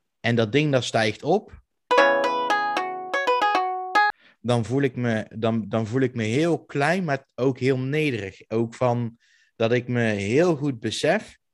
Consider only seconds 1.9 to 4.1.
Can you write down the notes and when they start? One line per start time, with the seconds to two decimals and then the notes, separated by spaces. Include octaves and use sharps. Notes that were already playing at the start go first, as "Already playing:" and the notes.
1.91 B4
1.98 C#3 E3 B3 C#5
2.24 B4
2.50 G#4
2.77 F#4
3.14 C#5
3.27 B4
3.42 G#4
3.55 F#4
3.95 G#4